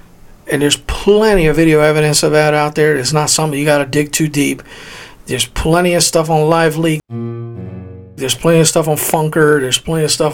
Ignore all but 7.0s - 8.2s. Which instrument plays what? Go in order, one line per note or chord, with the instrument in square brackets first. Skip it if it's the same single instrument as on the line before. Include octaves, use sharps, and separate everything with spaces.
[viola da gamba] A#2
F#2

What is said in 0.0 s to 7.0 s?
and there's plenty of video evidence of that out there. It's not something you got to dig too deep. There's plenty of stuff on Live Leak.